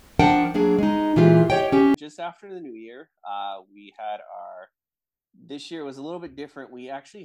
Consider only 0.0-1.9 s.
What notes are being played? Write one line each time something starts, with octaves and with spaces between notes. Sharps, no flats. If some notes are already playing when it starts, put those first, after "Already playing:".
F3 D4 A#4 F#5 G5 A5
F#3 A#3 D4 G#4
G#3 D#4
A#2 E3 G#3 A#3 F4 G4
G4 C#5 D#5 G5
C#4 G4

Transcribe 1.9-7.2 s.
just after the new year. Uh, we had our this year was a little bit different. We actually